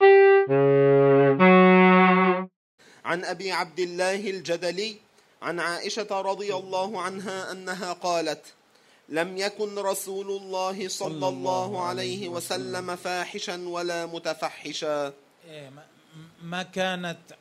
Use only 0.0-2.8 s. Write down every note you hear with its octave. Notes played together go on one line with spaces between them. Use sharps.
G4
C#3
F#3